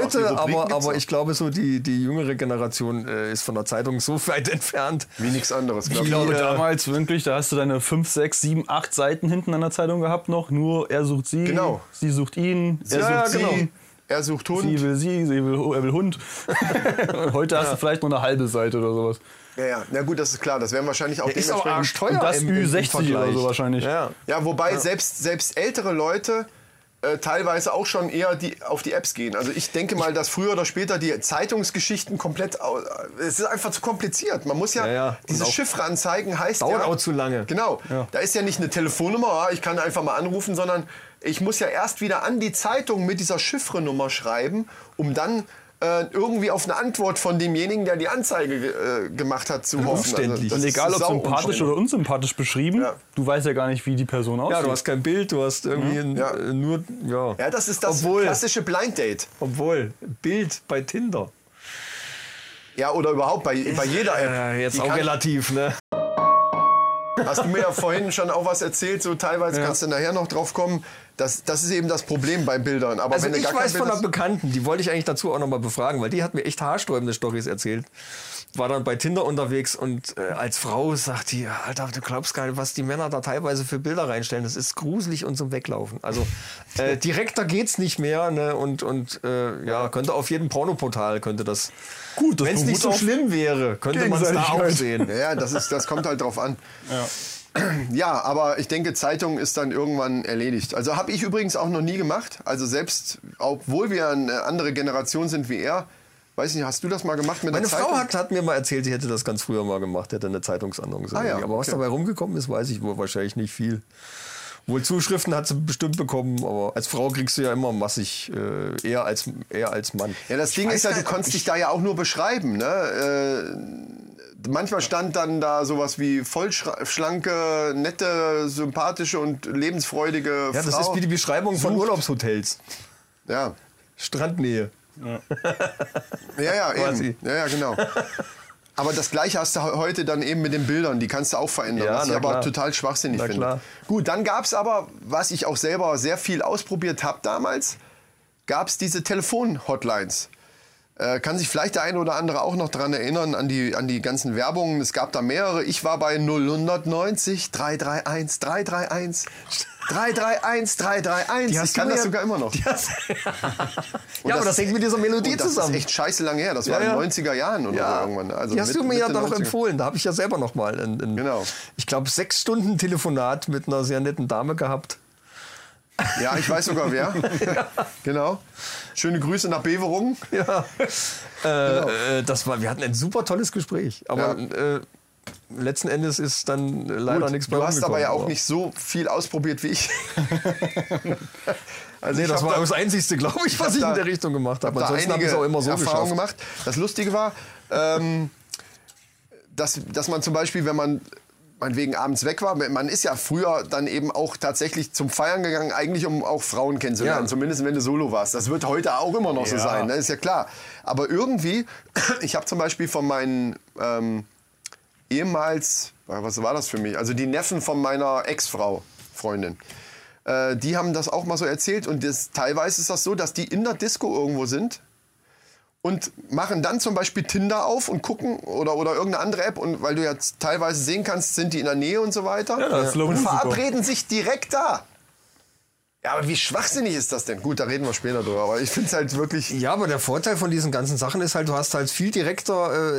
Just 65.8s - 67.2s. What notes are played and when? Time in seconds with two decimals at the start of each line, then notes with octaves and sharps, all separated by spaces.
65.92 D#5
66.17 C#6
66.53 C#6